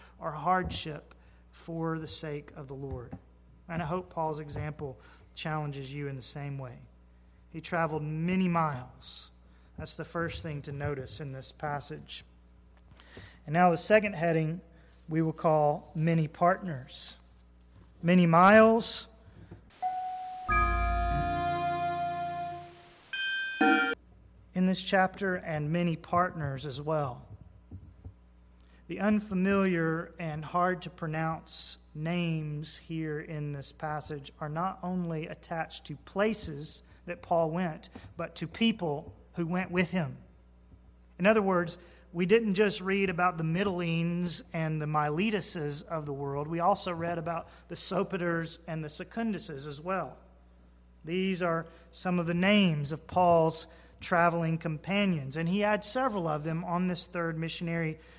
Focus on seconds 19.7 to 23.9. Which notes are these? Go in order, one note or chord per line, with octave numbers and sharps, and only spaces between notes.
F#5
A1 F2 F4 D#6 G#6 D7
F2 D3
G6 D#7 G7
C#4 A#4 F6 A6 D#7